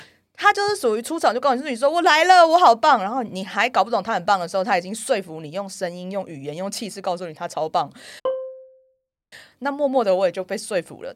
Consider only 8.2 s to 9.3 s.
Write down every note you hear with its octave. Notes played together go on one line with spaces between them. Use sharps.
C5